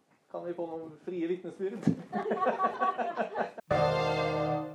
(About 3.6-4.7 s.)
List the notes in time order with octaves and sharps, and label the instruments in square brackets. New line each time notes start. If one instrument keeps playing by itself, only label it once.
[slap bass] E1 [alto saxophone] D#3 [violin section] C5 F5 A5 [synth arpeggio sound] D5 D#5 F#5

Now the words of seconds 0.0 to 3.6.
Kan vi få noen frie vitnesbyrd?